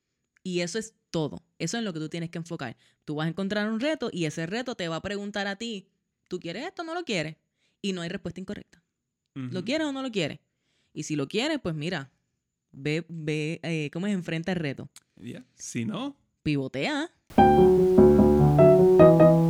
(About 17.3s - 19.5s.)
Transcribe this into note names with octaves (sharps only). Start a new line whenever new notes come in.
D2 G5
F#3
F#3
D2
D2
D3
F#3 E5
F#3
E3 D#5
E3 D#5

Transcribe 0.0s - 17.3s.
Y eso es todo. Eso es lo que tú tienes que enfocar. Tú vas a encontrar un reto y ese reto te va a preguntar a ti, ¿tú quieres esto o no lo quieres? Y no hay respuesta incorrecta. ¿Lo quieres o no lo quieres? Y si lo quieres, pues mira, ve, ve eh, cómo es enfrenta el reto. Si no, pivotea.